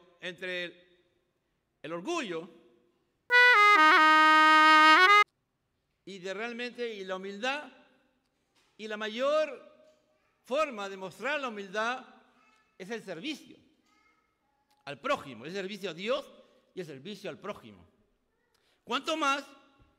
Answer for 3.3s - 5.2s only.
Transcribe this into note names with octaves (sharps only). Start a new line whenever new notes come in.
B4
G#4
D#4
F#4
D#4
F#4
G#4